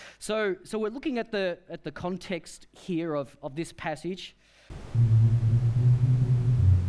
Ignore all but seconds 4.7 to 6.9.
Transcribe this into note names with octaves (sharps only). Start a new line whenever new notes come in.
A#2
A2
A#2
A#2
B2
C3
B2
B2
F#2